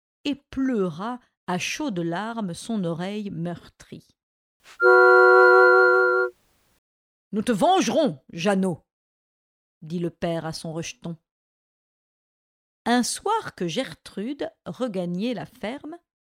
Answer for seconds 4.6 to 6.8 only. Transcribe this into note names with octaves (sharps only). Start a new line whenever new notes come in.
F#4 B4 F6